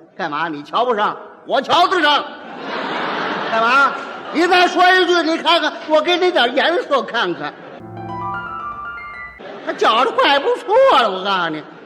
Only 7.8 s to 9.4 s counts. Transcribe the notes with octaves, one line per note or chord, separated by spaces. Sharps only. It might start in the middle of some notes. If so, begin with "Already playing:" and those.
Already playing: A2 F3
G5
B5
D6
F6
E6
D6
D6
F6
C7
B6